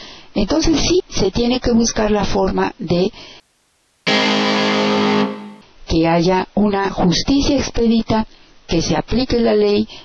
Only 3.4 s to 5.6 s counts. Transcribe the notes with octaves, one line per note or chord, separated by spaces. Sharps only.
G#3 C4